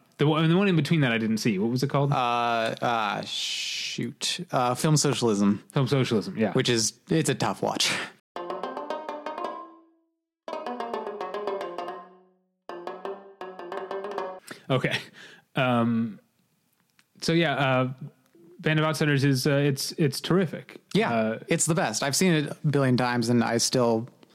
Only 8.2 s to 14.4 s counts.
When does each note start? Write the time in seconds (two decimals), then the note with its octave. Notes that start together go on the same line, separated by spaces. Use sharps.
8.36 F3
8.50 F#3
8.63 C4
8.77 D4
8.90 D#4
9.09 D4
9.26 D#4
9.38 F4
9.44 E4
10.48 E4
10.53 D#4
10.66 B3
10.80 A#3
10.94 A3
11.07 G#3
11.21 F#3
11.34 G#3
11.47 G3
11.61 F3
11.78 F3
11.88 F#3
12.69 F3
12.87 F#3
13.05 G3
13.41 F#3
13.59 F3
13.72 G3
13.77 F#3
13.91 G3
14.04 G#3
14.11 G3
14.18 F#3